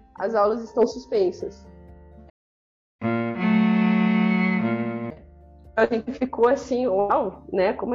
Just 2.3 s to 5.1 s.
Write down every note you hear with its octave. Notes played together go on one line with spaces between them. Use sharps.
A#2
F#3 A3
A#2